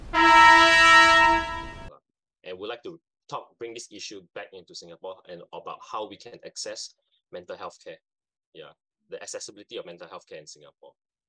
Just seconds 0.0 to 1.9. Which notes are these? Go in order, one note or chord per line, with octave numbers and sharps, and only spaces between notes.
E4 A#5